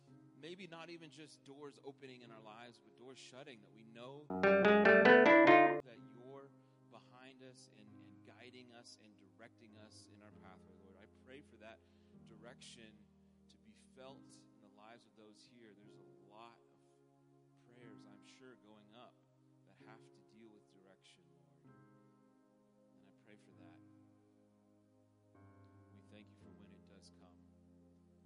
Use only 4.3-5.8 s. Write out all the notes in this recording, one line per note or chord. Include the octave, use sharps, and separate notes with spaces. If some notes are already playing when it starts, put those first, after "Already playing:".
Already playing: F#2
G3
F#2 G#3
G3 A3
D3 A3 B3
D4 E4
D3 D#4 F4